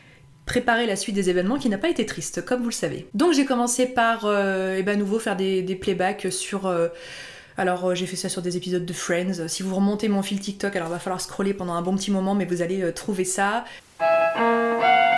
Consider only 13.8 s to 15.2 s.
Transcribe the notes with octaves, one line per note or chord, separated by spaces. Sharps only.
E5 G#5
A#3
F5 F#5